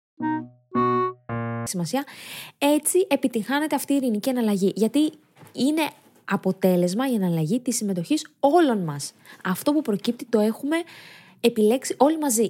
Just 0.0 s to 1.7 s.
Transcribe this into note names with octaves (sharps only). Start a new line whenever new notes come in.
B2 D#4
B2 F#4
A#2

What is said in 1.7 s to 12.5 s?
σημασία. Έτσι επιτυγχάνεται αυτή η ειρηνική εναλλαγή. Γιατί είναι αποτέλεσμα η εναλλαγή της συμμετοχής όλων μας. Αυτό που προκύπτει το έχουμε επιλέξει όλοι μαζί.